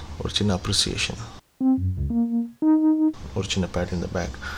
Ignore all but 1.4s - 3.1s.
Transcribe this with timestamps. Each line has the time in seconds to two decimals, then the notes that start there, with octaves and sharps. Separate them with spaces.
1.61 C4
1.78 F#2
1.97 C#2
2.10 A#3
2.62 D#4